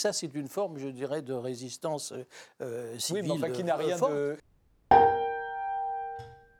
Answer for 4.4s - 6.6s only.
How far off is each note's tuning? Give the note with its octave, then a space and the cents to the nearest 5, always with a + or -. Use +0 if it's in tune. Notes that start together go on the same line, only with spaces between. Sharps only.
A#4 +0 G5 +0